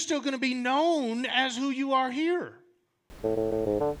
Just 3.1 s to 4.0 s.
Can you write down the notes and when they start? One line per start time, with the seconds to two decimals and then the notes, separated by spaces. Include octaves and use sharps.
3.23 A2
3.37 A2
3.52 A2
3.66 G#2
3.80 D3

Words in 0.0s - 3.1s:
still going to be known as who you are here.